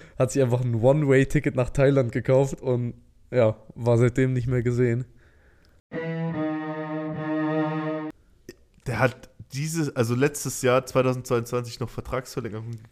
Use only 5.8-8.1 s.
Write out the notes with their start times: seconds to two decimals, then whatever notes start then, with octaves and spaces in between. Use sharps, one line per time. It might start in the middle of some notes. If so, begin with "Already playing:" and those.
5.92 E3
6.33 D#3
7.13 D#3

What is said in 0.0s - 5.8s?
Hat sich einfach ein One-Way-Ticket nach Thailand gekauft und ja, war seitdem nicht mehr gesehen.